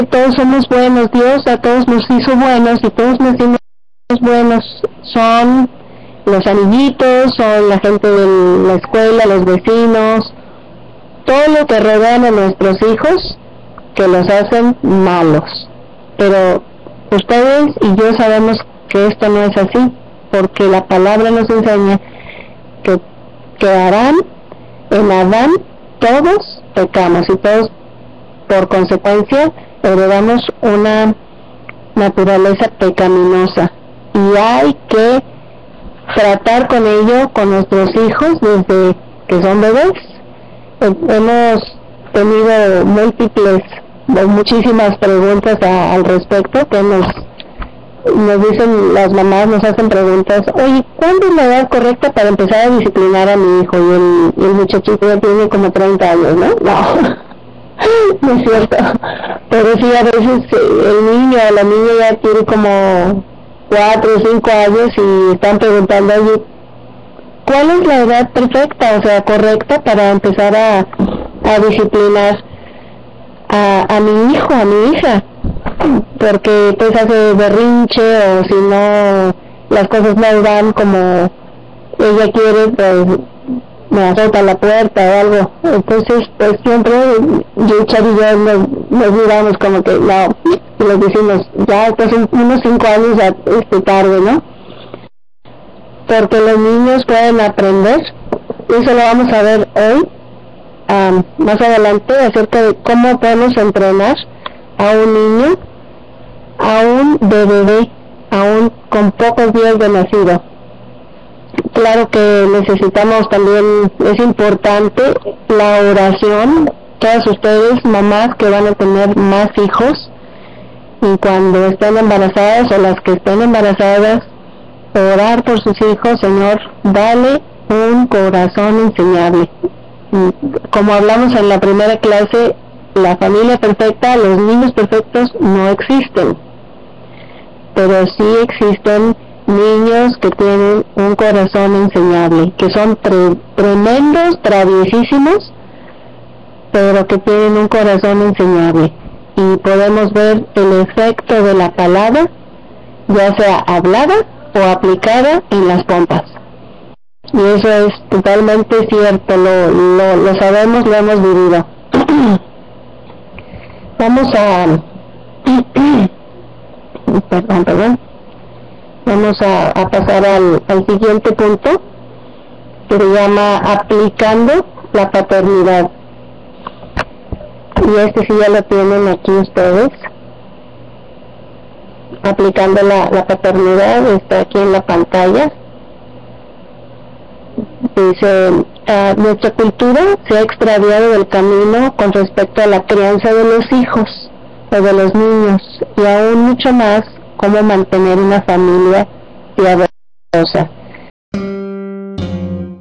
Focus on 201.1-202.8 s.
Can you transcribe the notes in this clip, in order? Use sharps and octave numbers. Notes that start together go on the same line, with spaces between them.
G3
F#2 F3